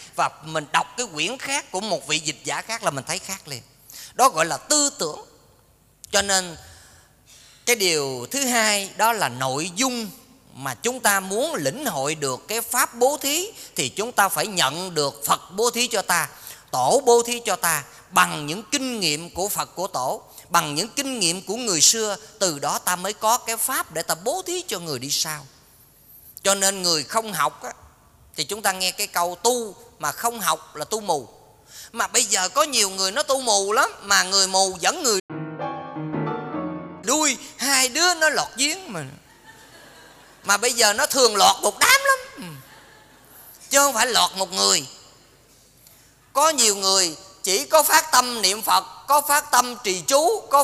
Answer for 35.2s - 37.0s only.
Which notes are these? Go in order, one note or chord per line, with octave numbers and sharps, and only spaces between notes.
D#3 E3 C4
C5 D5 G5 G#5 C#6
D#3
G#1 D#3 A3 B3 C#4 F4
A#4 F#5 A5 D6 E6
F2 D#4 E4 C#5 C#6